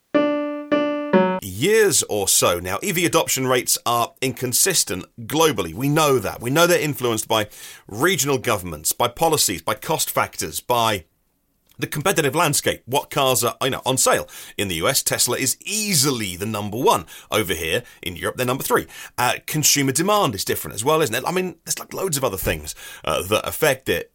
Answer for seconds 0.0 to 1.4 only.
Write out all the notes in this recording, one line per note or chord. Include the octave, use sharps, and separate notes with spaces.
D4
D4
F#3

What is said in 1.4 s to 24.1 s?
years or so. Now, EV adoption rates are inconsistent globally. We know that that. We know they're influenced by regional governments, by policies, by cost factors, by the competitive landscape, what cars are you know, on sale. In the US, Tesla is easily the number one. Over here in Europe, they're number three. Uh, consumer demand is different as well, isn't it? I mean, there's like loads of other things uh, that affect it.